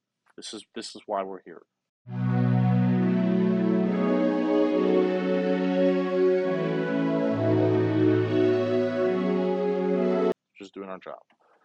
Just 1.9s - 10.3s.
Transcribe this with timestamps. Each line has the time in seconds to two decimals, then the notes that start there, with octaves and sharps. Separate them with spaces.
2.05 B2 F#3 B3
2.92 F#3 A3 E4
3.80 B3 D#4 G#4 C#5
4.67 F#3 C#4 F#4 A4
5.54 F#3 C#4 F#4 C#5
6.41 E3 A3 C#4 E4 B4
7.29 A2 E3 A3 D#4 F#4
8.16 B3 F#4 C#5 E5
9.03 F#3 C#4 G#4
9.91 B3 F#4 A4 E5